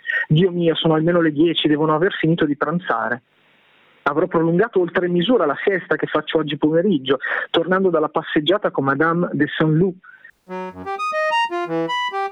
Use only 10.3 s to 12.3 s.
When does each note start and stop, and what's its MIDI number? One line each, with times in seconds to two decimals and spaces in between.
10.49 10.69 54
10.73 10.82 42
10.85 10.95 67
10.99 11.11 87
11.13 11.30 75
11.31 11.44 82
11.51 11.64 65
11.68 11.86 52
11.88 12.08 83
12.12 12.26 67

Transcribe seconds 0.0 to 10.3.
Dio mio, sono almeno le dieci, devono aver finito di pranzare. Avrò prolungato oltre misura la siesta che faccio oggi pomeriggio, tornando dalla passeggiata con Madame de Saint-Loup,